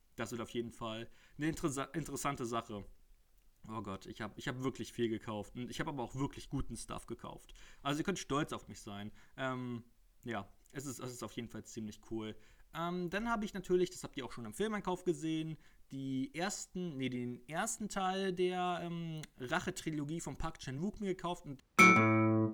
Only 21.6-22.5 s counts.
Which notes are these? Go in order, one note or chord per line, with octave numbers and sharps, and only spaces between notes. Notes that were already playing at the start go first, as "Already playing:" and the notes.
A2 F#3 E6 C#7 D7
A2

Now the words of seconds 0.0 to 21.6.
das wird auf jeden Fall eine inter interessante Sache. Oh Gott, ich habe ich hab wirklich viel gekauft. Und ich habe aber auch wirklich guten Stuff gekauft. Also ihr könnt stolz auf mich sein. Ähm, ja, es ist, es ist auf jeden Fall ziemlich cool. Ähm, dann habe ich natürlich, das habt ihr auch schon im Filmeinkauf gesehen, die ersten, nee, den ersten Teil der ähm, Rache-Trilogie von Park Chan-wook mir gekauft und